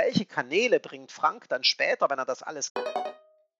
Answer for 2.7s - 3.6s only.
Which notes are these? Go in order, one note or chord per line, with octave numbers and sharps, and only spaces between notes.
B4
D#5
F#5
D#5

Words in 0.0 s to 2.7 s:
welche Kanäle bringt Frank dann später, wenn er das alles